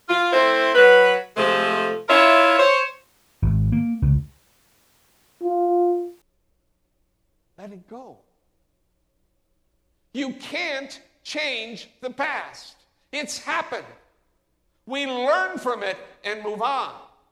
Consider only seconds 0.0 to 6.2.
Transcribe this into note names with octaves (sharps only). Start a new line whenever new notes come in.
F4
A3 C4 E4 C5
F#3 B4
C3 F3 G#3 A3
E4 F4 A#4 C#5 E5
C5 C#5
G#1
A#3
C#2
F4